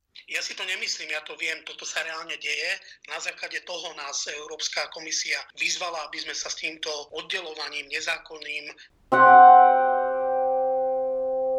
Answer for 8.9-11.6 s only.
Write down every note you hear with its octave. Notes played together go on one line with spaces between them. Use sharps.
C4 G4 F#5